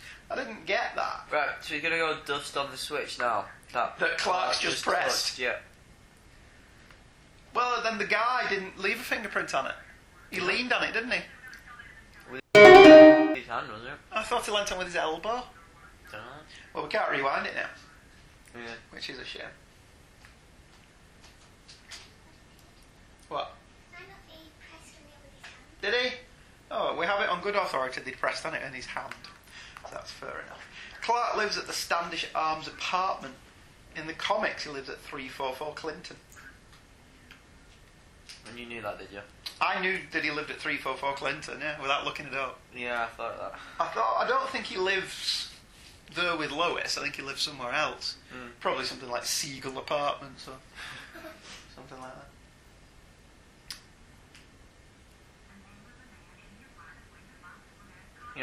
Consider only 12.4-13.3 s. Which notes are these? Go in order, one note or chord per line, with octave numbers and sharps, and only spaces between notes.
G#3
F#4
G4
D#4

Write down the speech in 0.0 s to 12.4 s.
I didn't get that. Right, so you're gonna go dust on the switch now. That, That Clark's just pressed. touched, Yeah. Well, then the guy didn't leave a fingerprint on it. He leaned on it, didn't he? With